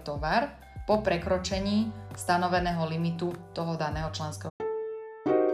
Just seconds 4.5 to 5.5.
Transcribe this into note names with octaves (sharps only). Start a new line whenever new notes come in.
A4
D#4 F#4 G4 A#4 C5 D#5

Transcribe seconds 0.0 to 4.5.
tovar, po prekročení stanoveného limitu toho daného členského